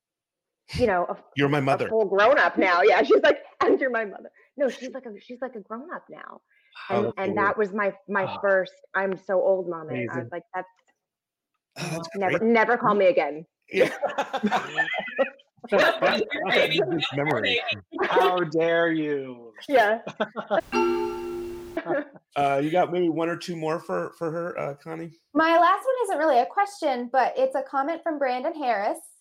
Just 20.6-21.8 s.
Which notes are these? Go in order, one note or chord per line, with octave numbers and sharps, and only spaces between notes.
B3 F4 G#4 A5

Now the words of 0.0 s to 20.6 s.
you know, a, You're my a mother. full grown up now. Yeah, she's like, and you're my mother. No, she's like a she's like a grown up now. Oh, And that's and that was my my Oh. first I'm so old moment. I was like, that's Oh, that's never great. never call me again. Yeah. Memory. How dare you? Yeah.